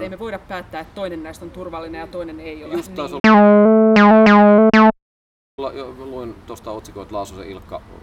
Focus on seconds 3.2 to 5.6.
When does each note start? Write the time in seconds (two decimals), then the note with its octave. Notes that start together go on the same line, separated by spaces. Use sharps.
3.24 A3
3.34 G#3
3.65 A3
3.96 G#3
4.11 A3
4.26 G#3
4.58 A3
4.73 A3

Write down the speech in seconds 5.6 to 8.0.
olla, luin tuosta otsikkoa, että Laasosen Ilkka,